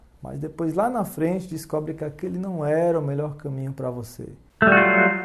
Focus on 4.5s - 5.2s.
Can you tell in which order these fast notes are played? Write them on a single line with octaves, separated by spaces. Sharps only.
A3 G3 F#4 F4 F#3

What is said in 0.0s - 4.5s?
mas depois lá na frente descobre que aquele não era o melhor caminho para você.